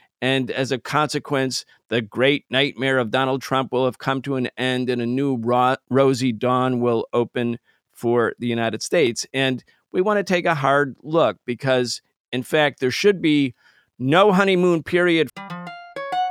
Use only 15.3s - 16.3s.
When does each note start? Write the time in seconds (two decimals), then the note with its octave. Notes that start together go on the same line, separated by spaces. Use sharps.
15.36 G3
15.50 F3
15.67 F5
15.96 C#5
16.12 F#5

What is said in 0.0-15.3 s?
And as a consequence, the great nightmare of Donald Trump will have come to an end and a new ro- rosy dawn will open for the United States. And we want to take a hard look because, in fact, there should be no honeymoon period